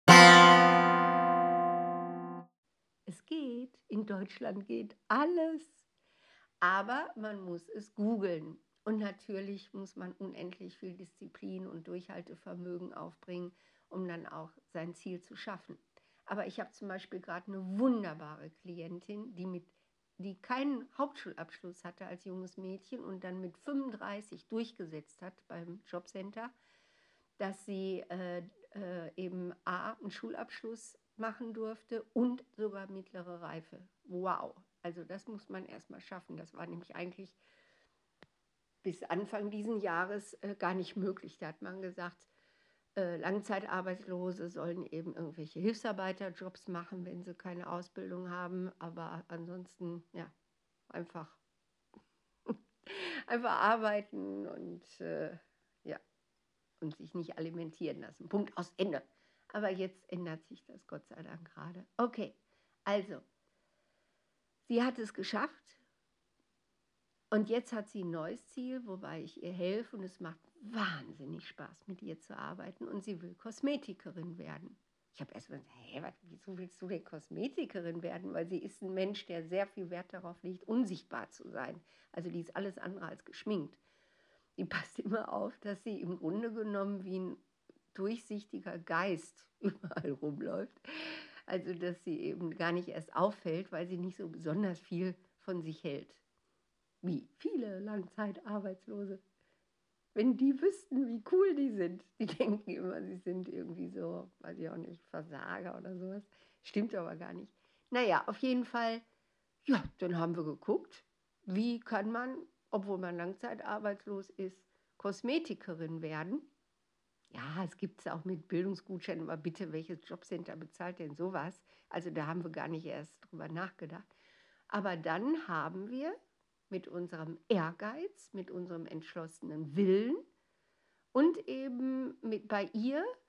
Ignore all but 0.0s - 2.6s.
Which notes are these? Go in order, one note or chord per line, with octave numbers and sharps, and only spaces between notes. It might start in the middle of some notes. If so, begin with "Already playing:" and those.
F3 B3 C4